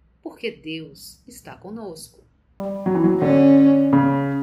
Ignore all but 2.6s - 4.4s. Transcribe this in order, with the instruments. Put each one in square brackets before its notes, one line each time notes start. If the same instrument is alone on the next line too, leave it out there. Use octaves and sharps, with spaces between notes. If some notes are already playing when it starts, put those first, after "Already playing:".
Already playing: [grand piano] G3
F#3
E3
F#3
[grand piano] D3 [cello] C#4
[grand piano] C#3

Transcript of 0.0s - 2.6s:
porque Deus está conosco.